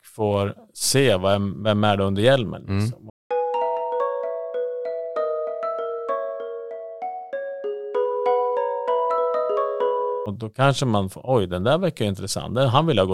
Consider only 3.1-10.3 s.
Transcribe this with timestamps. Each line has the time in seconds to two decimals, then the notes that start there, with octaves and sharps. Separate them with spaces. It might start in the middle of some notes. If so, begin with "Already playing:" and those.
3.31 B4 G#5
3.54 A#5
3.61 E5
3.77 A#5
3.92 B4
4.00 C#5 C#6
4.23 E5
4.54 B4
4.85 E5
5.16 A#4 D#5 D#6
5.47 E5
5.63 E5 E6
5.79 A#4
6.09 C#5 E5 C#6
6.40 A#4
6.71 E5
7.02 F#5
7.33 C#5
7.64 G#4
7.95 G#4 B4 B5
8.26 B4 F#5 B5
8.57 C#5 A#5
8.88 B4 E5 B5
9.10 E5 E6
9.18 B4
9.34 D#5 D#6
9.49 G#4
9.57 C#5 C#6
9.80 G#4 B4 B5